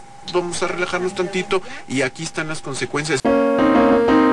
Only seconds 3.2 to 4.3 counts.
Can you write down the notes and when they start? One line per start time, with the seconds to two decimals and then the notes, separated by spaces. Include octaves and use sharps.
3.25 A#3 C#4
3.58 C4 D#4
3.75 A#3 C#4
3.91 A#3
4.08 C4 D#4